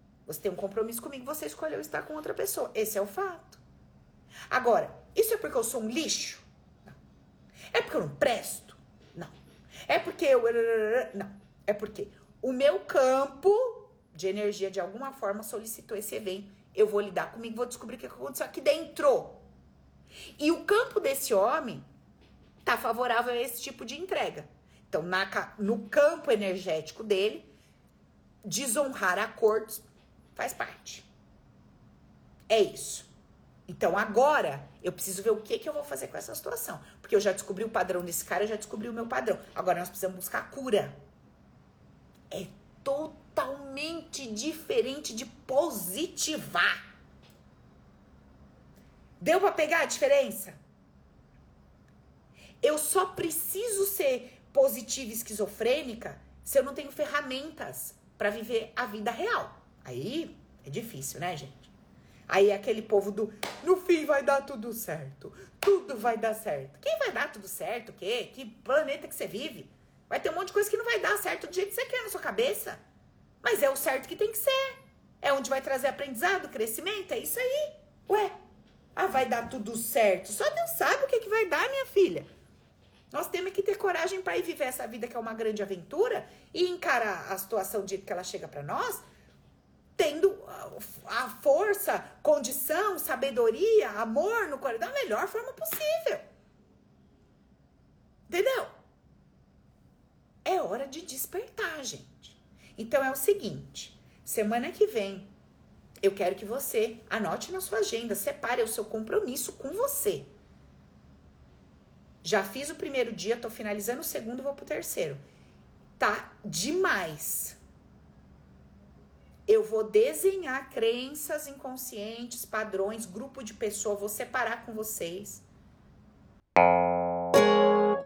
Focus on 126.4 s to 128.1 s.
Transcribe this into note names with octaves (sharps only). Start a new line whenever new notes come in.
F2
G#3 G#4 A#4 C#5